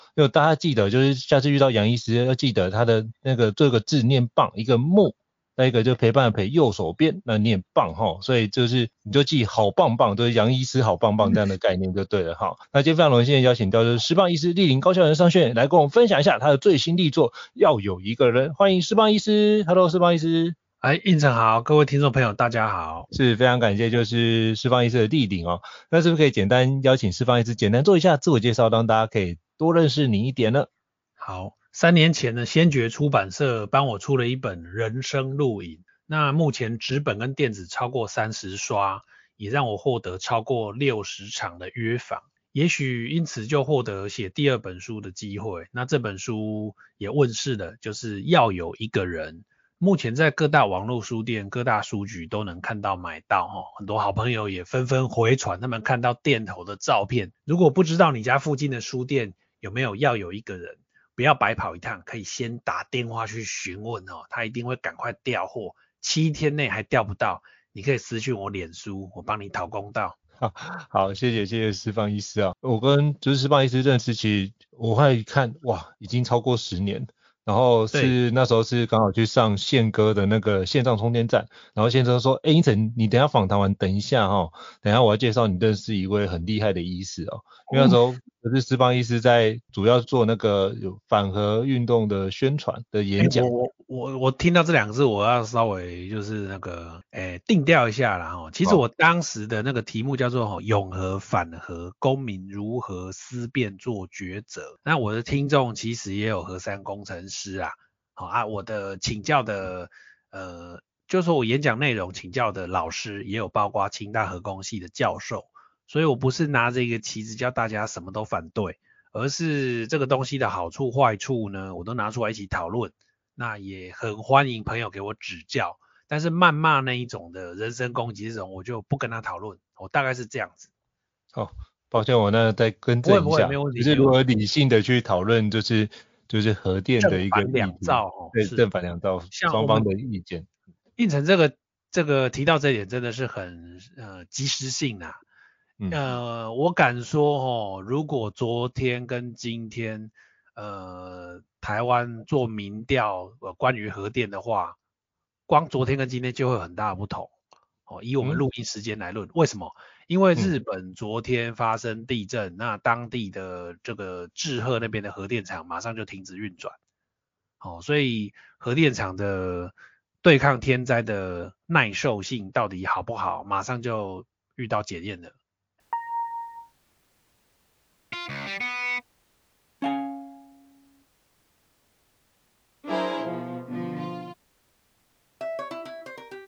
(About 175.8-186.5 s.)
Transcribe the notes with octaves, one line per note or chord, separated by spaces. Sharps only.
A#5
F4
C#2
G3
B3
C#4 F5 G#5
F#3 D4 E4 G#4 A#4 C5
B2 F3
B2 D3 F3
F4
E5
C#5
E4
E4
C5
A#4
G4